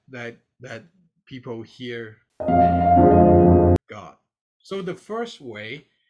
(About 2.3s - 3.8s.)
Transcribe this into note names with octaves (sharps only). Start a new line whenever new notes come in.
D#5
F2 F5
F5
D3 F3 G#3
D#5
F2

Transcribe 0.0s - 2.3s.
that that people hear